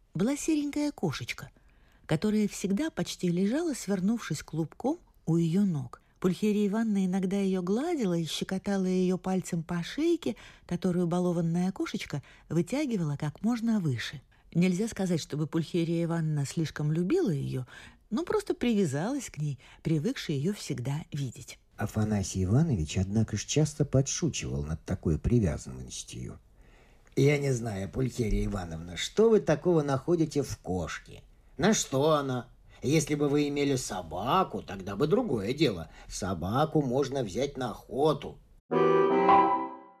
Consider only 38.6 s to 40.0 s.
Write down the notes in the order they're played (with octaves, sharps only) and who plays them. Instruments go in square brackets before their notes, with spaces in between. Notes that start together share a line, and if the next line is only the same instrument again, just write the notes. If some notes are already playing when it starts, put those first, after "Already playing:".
[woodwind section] F#2 E3 B3 E4 G4
C3 F#3 C4 E4
[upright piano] G5 B5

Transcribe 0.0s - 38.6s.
была серенькая кошечка, которая всегда почти лежала, свернувшись клубком у ее ног. Пульхерия Ивановна иногда ее гладила и щекотала ее пальцем по шейке, которую балованная кошечка вытягивала как можно выше. Нельзя сказать, чтобы Пульхерия Ивановна слишком любила ее, но просто привязалась к ней, привыкшая ее всегда видеть. Афанасий Иванович, однако ж часто подшучивал над такой привязанностью. «Я не знаю, Пулькерия Ивановна, что вы такого находите в кошке? На что она? Если бы вы имели собаку, тогда бы другое дело. Собаку можно взять на охоту.